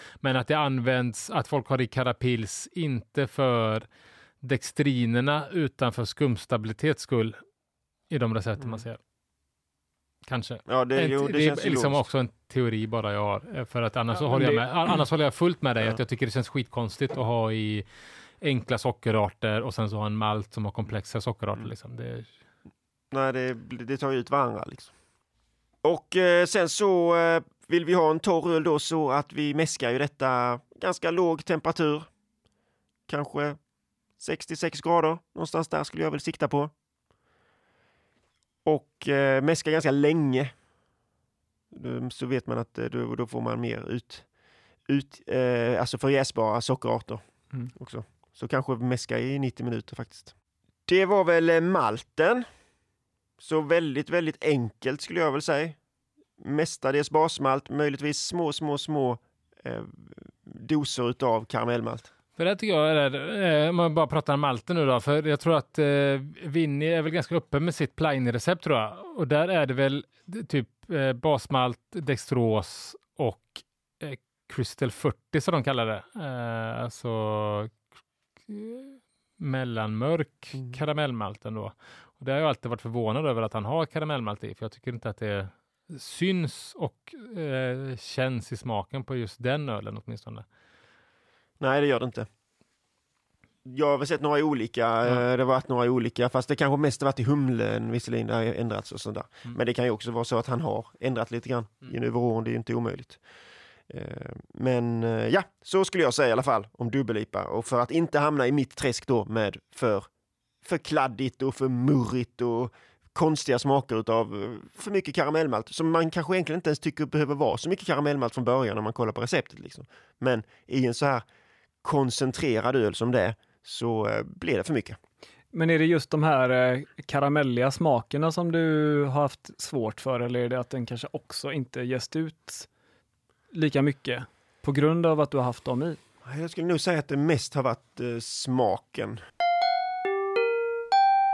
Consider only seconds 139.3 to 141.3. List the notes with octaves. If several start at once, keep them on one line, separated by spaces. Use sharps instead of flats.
F5
F#5
G4
A#4
G5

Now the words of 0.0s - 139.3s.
Men att det används, att folk har i Carapils, inte för dextrinerna utan för skumstabilitets skull i de recepten man ser. Kanske. Ja, det, En- jo, det, det känns är liksom logiskt. också en teori bara jag har. eh, För att annars, så Ja, håller, men jag det- med, annars håller jag fullt med dig Ja. att jag tycker det känns skitkonstigt att ha i enkla sockerarter och sen så ha en malt som har komplexa sockerarter. Mm. Liksom. Det, Nej, det, det tar ju ut varandra liksom. Och eh, sen så eh, vill vi ha en torr öl då så att vi mäskar ju detta ganska låg temperatur. Kanske 66 grader, någonstans där skulle jag väl sikta på. Och eh, mäska ganska länge. Så vet man att eh, då, då får man mer ut, ut eh, alltså för jäsbara sockerarter Mm. också. Så kanske mäska i 90 minuter faktiskt. Det var väl eh, malten. Så väldigt, väldigt enkelt skulle jag väl säga. Mestadels basmalt, möjligtvis små, små, små eh, doser utav karamellmalt. för det tycker jag är, det, eh, om man bara pratar om malten nu då, för jag tror att eh, Winnie är väl ganska öppen med sitt Pliny-recept tror jag. Och där är det väl typ eh, basmalt, dextros och eh, Crystal 40 som de kallar det. Eh, alltså eh, mellanmörk Mm. karamellmalten då. Och det har jag alltid varit förvånad över att han har karamellmalt i, för jag tycker inte att det syns och eh, känns i smaken på just den ölen åtminstone. Nej, det gör det inte. Jag har sett några olika, eh, det har varit några olika, fast det kanske mest har varit i humlen visserligen, det har ändrats och sådär. Mm. Men det kan ju också vara så att han har ändrat lite grann Mm. mm. över åren, det är ju inte omöjligt. Eh, men eh, ja, så skulle jag säga i alla fall om dubbellipa och för att inte hamna i mitt träsk då med för, för kladdigt och för murrigt och konstiga smaker utav eh, för mycket karamellmalt som man kanske egentligen inte ens tycker behöver vara så mycket karamellmalt från början när man kollar på receptet. Liksom. Men i en så här koncentrerad öl som det är så blir det för mycket. Men är det just de här karamelliga smakerna som du har haft svårt för eller är det att den kanske också inte gäst ut lika mycket på grund av att du har haft dem i? Jag skulle nog säga att det mest har varit eh, smaken.